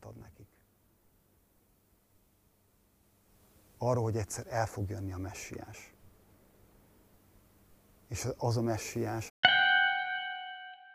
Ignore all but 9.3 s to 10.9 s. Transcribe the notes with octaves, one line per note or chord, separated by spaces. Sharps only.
F#5 G5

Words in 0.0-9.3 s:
ad nekik. Arra, hogy egyszer el fog jönni a messiás. És az a messiás